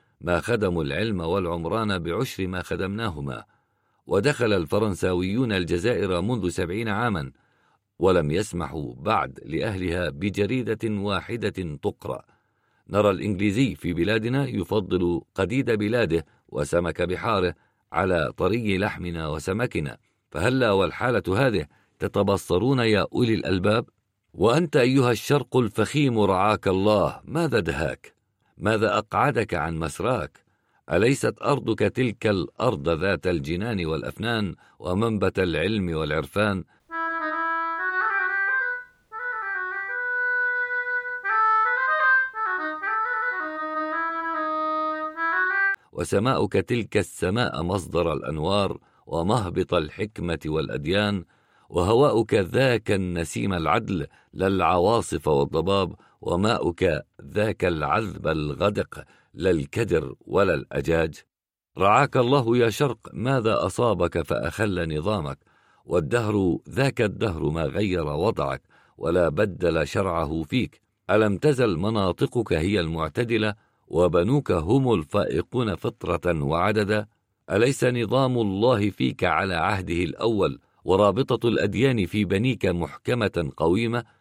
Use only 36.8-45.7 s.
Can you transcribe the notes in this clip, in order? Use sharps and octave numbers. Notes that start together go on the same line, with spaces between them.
E4
E4
D#4
E4
F#4
F#4
A4
G4
F#4
G4
C5
B4
A4
B4
A4
G4
F#4
G4
B4
G4
A4
B4
C5
D#5
C5
A4
F#4
D#4
G4
A4
B4
A4
B4
F#4
D#4
D#4
D#4
E4
E4
E4
D#4
E4
F#4
F#4
G4